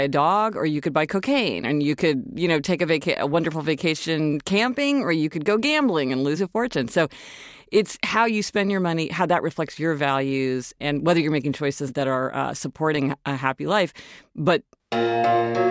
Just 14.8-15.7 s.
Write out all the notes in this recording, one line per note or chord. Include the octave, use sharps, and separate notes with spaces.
A#2 A#3
A#2
F#3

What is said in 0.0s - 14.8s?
a dog or you could buy cocaine and you could, you know, take a, vaca- a wonderful vacation camping or you could go gambling and lose a fortune. So it's how you spend your money, how that reflects your values, and whether you're making choices that are uh, supporting a happy life. But